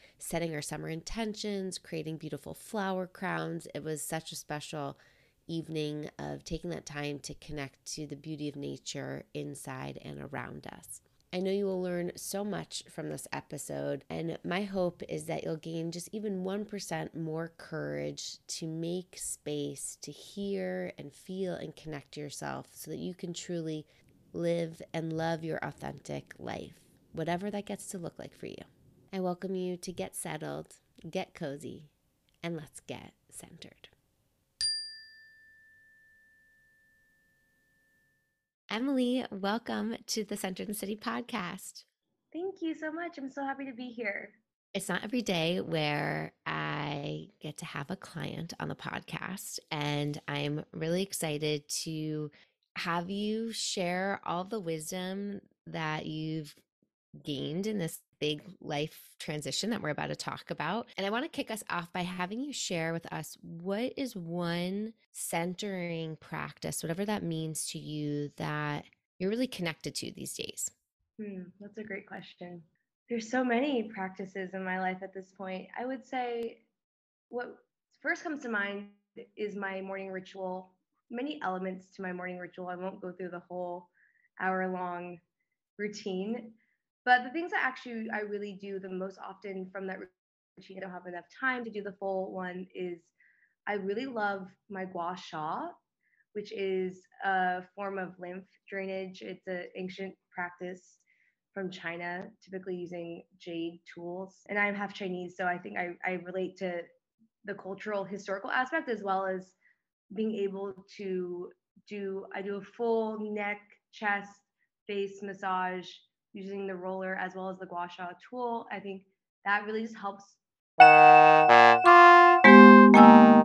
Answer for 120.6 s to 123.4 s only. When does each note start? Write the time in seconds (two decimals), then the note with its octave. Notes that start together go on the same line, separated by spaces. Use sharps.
120.80 D#3 F#5 E7
121.49 A#2
121.86 F4 C#6 D6
122.44 G#3 B3 G4 C5
122.94 D#3 A#3 G#5 E6